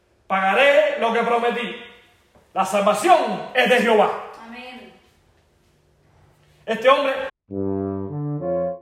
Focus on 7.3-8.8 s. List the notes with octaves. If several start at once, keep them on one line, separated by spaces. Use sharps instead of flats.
G2
D3
F2 F4 C#5